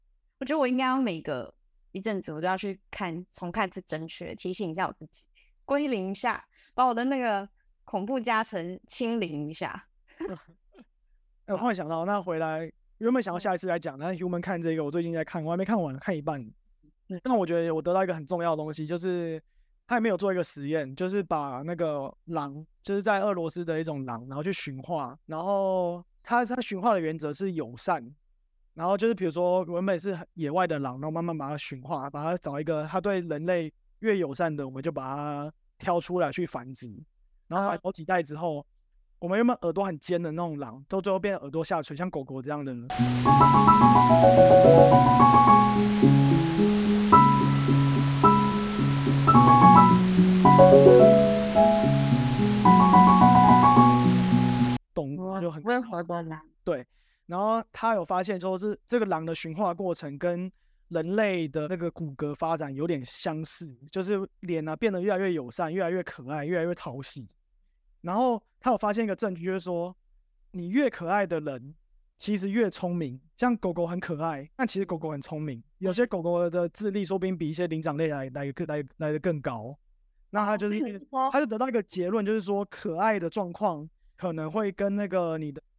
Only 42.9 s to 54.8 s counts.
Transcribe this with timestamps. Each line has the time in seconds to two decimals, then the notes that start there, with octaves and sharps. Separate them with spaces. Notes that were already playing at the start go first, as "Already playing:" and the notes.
Already playing: F#5
42.98 B2
43.25 C#3 G#5 C#6
43.40 B5 E6
43.53 G#3 G#5 C#6
43.67 B5 E6
43.81 B2 G#5 C#6
43.95 F#5 B5
44.09 B2 E5 G#5
44.22 C#5 F#5
44.37 E3 C#5 F#5
44.50 C#5 F#5
44.64 C#3 B4 E5
44.73 G#5
44.77 C#5 F#5
44.91 B2 F#5 B5
45.06 F#5 B5
45.20 B2 G#5 C#6
45.33 G#5 C#6
45.47 G#3 G#5 C#6
45.75 G#3
46.02 C#3
46.30 E3
46.57 G#3
46.85 G#3
47.12 C#3 B5 E6
47.40 C#3
47.68 C#3
47.96 C#3
48.23 G#3 B5 E6
48.51 G#3
48.78 C#3
49.06 C#3
49.27 E6
49.34 B2 G#5 C#6
49.47 G#5 C#6
49.61 F#3 G#5 C#6
49.75 B5 E6
49.89 F#3
50.17 F#3
50.44 C#3 F#5 B5
50.58 C#5 F#5
50.72 C#3 G#4 C#5
50.85 F#4 B4
50.99 G#3 B4 E5
51.27 G#3
51.55 G#3 E5 G#5
51.83 C#3
52.10 B2
52.38 G#3
52.65 F#3 F#5 B5
52.80 G#5 C#6
52.93 F#3 F#5 B5
53.07 G#5 C#6
53.21 B2 F#5 B5
53.35 F#5 B5
53.43 G#5
53.48 B2 F#5 B5
53.63 G#5 C#6
53.76 B2 G#5 C#6
54.04 F#3
54.31 B2
54.59 B2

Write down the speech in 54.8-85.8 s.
动物，就很温和的狼，对。然后他有发现，说是这个狼的驯化过程跟人类的那个骨骼发展有点相似，就是脸啊变得越来越友善，越来越可爱，越来越讨喜。然后他有发现一个证据，就是说你越可爱的人，其实越聪明。像狗狗很可爱，但其实狗狗很聪明。有些狗狗的智力说不定比一些灵长类来来更来来的更高。那他就是他就得到一个结论，就是说可爱的状况可能会跟那个你的